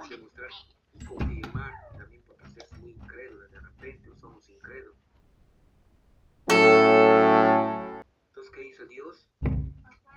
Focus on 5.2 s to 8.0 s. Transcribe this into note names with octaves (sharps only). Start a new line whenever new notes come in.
A2 F#3 C#4 A4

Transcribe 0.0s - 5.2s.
Demostrar, confirmar, también porque es muy incrédulo, de repente somos incrédulos.